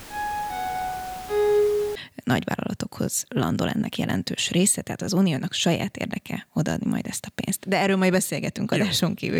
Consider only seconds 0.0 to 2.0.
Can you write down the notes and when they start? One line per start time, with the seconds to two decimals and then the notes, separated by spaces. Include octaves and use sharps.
0.11 G#5
0.50 F#5
1.28 G#4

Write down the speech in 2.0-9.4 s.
nagyvállalatokhoz landol ennek jelentős része, tehát az uniónak saját érdeke odaadni majd ezt a pénzt. De erről majd beszélgetünk adáson kívül.